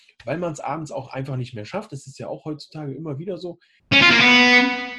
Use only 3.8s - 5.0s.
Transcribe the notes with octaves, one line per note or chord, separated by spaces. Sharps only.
C#4
F4
A#3
B3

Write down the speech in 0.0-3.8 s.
weil man es abends auch einfach nicht mehr schafft. Das ist ja auch heutzutage immer wieder so,